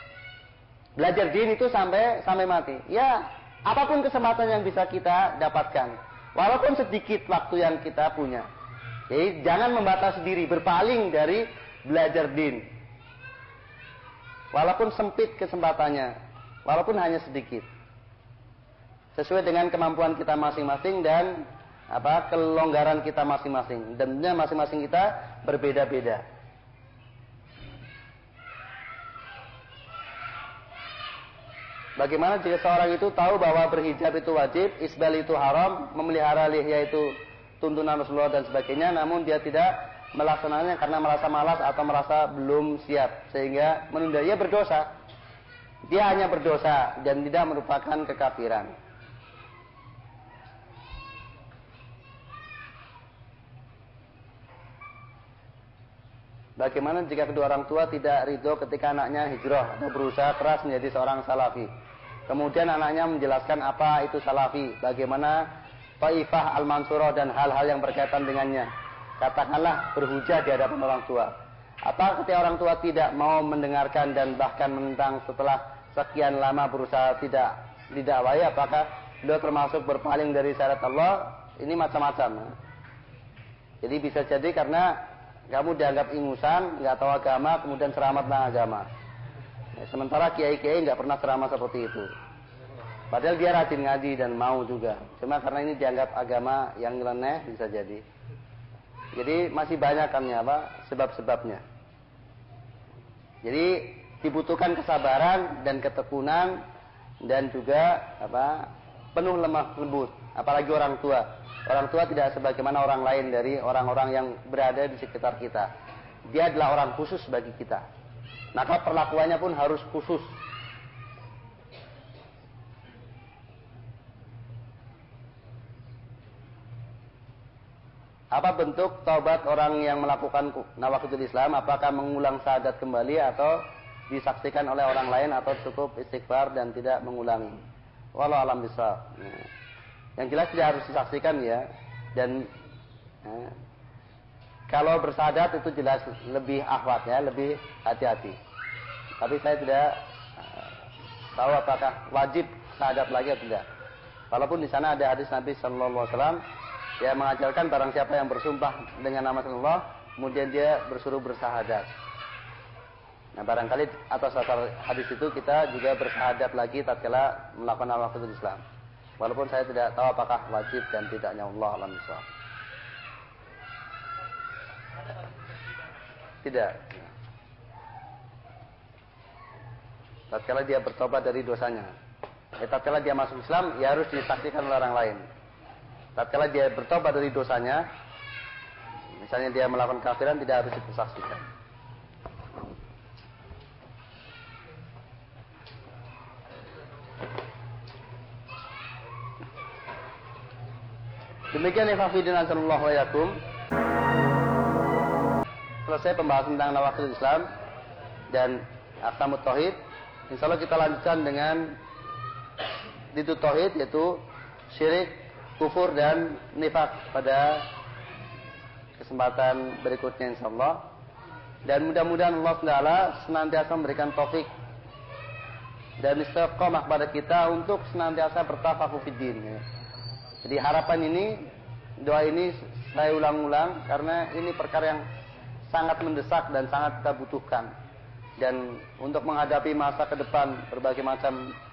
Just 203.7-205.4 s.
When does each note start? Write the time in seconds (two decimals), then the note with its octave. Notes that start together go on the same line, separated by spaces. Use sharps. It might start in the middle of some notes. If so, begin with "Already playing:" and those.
Already playing: E2 C#3 E3 A#3
203.91 A#5
204.80 B5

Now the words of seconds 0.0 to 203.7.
Belajar din itu sampai sampai mati. Ya, apa pun kesempatan yang bisa kita dapatkan. Walaupun sedikit waktu yang kita punya. Jadi jangan membatasi diri, berpaling dari belajar din. Walaupun sempit kesempatannya, walaupun hanya sedikit. Sesuai dengan kemampuan kita masing-masing dan apa kelonggaran kita masing-masing. Dan masing-masing kita berbeda-beda. Bagaimana jika seorang itu tahu bahwa berhijab itu wajib, isbal itu haram, memelihara lihya itu tuntunan Rasulullah dan sebagainya, namun dia tidak melaksanakannya karena merasa malas atau merasa belum siap sehingga menunda. Ia berdosa. Dia hanya berdosa dan tidak merupakan kekafiran. Bagaimana jika kedua orang tua tidak ridho ketika anaknya hijrah atau berusaha keras menjadi seorang salafi? Kemudian anaknya menjelaskan apa itu salafi, bagaimana Taifah al-Mansurah dan hal-hal yang berkaitan dengannya katakanlah berhujah di hadapan orang tua. Apa ketika orang tua tidak mau mendengarkan dan bahkan menentang setelah sekian lama berusaha tidak didakwai, apakah beliau termasuk berpaling dari syariat Allah? Ini macam-macam. Jadi bisa jadi karena kamu dianggap ingusan, nggak tahu agama, kemudian ceramah tentang agama. Sementara kiai-kiai nggak pernah ceramah seperti itu. Padahal dia rajin ngaji dan mau juga. Cuma karena ini dianggap agama yang nyeleneh bisa jadi. Jadi masih banyak kan ya apa sebab-sebabnya. Jadi dibutuhkan kesabaran dan ketekunan dan juga apa penuh lemah lembut. Apalagi orang tua. Orang tua tidak sebagaimana orang lain dari orang-orang yang berada di sekitar kita. Dia adalah orang khusus bagi kita. Maka perlakuannya pun harus khusus. Apa bentuk taubat orang yang melakukan nawakidul Islam? Apakah mengulang syahadat kembali atau disaksikan oleh orang lain atau cukup istighfar dan tidak mengulangi? Walau alam bisa. Ya. Yang jelas tidak harus disaksikan ya. Dan ya, kalau bersahadat itu jelas lebih ahwat ya, lebih hati-hati. Tapi saya tidak uh, tahu apakah wajib syahadat lagi atau tidak. Walaupun di sana ada hadis Nabi Sallallahu Alaihi Wasallam Ya mengajarkan barang siapa yang bersumpah dengan nama Allah, kemudian dia bersuruh bersahadat. Nah barangkali atas dasar hadis itu kita juga bersahadat lagi tatkala melakukan waktu Islam. Walaupun saya tidak tahu apakah wajib dan tidaknya Allah alam Islam. Tidak. Tatkala dia bertobat dari dosanya. Ya, tatkala dia masuk Islam, ya harus disaksikan oleh orang lain tatkala dia bertobat dari dosanya, misalnya dia melakukan kafiran tidak harus dipersaksikan. Demikian Ifafidin Azalullah wa yakum.